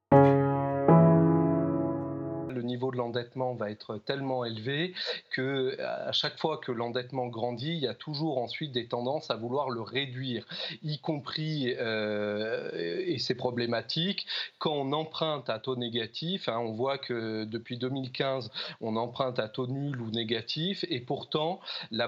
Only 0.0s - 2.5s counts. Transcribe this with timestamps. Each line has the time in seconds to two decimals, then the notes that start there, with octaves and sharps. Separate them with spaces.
0.12 C#3 C#4
0.88 E3 E4